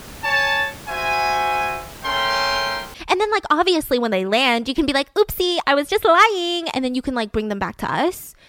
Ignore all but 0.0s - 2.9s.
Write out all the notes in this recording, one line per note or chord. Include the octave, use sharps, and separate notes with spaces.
C#5 G#5 A5
F#4 C5 E5 G#5
A3 C#4 A#4 G5 C6